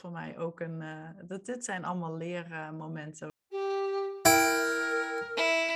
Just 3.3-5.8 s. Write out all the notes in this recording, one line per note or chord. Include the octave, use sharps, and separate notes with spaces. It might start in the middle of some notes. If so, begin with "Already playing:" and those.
G4
E4 A#4 G5
E4